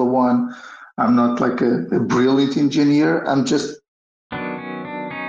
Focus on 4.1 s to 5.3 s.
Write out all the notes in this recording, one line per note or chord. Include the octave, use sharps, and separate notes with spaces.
D#3 F#3 B3 D4
C#4
D4
C#4 D#4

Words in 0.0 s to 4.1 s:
one. I'm not like a, a brilliant engineer. I'm just